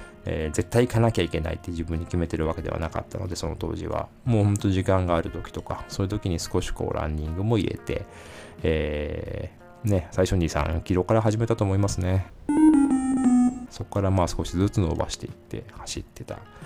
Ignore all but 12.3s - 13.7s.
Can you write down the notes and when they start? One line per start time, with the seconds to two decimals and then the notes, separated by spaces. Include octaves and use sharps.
12.49 D4
12.57 D#4
12.74 C#4
12.91 C4
13.16 C4
13.24 B3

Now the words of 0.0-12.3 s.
えー、絶対行かなきゃいけないって自分に決めてるわけではなかったので、その当時は。もうほんと時間がある時とか、そういう時に少しこうランニングも入れて、えーね、最初に3キロから始めたと思いますね。